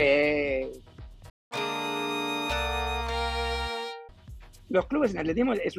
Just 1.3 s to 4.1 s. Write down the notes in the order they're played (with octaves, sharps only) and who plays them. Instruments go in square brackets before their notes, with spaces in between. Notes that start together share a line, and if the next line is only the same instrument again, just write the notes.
[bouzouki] D3 G#3 D4 [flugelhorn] A#3 [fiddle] D#6
[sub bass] C2 [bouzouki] A4 D5 F#5
[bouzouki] F4 [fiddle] A#4 G5